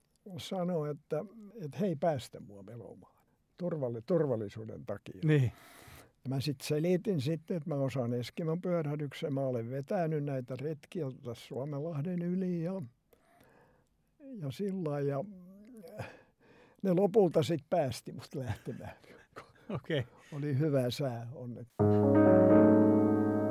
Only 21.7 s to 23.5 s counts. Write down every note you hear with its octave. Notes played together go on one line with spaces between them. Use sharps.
G#2
C#4
D#4
F#3
A3 D#4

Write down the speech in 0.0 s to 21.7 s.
sanoi, että, että he ei päästä mua melomaan turvalli, turvallisuuden takia. Niin, Ja Mä sitten selitin sitten, että mä osaan Eskimon pyörähdyksen. Mä olen vetänyt näitä retkiä tässä Suomenlahden yli ja, ja sillä ja ne lopulta sitten päästi mut lähtemään. okei. Oli hyvä sää onneksi.